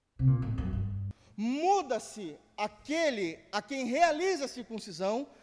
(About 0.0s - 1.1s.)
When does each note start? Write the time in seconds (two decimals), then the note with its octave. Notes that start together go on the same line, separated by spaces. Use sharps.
0.19 C3
0.27 A#2
0.42 A2
0.58 F#2
0.73 G2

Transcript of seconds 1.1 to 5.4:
muda-se aquele a quem realiza a circuncisão,